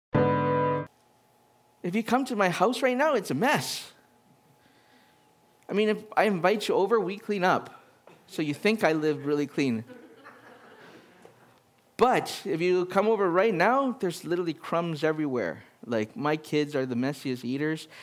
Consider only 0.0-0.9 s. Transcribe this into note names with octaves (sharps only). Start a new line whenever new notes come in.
G#2 D3 B3 B4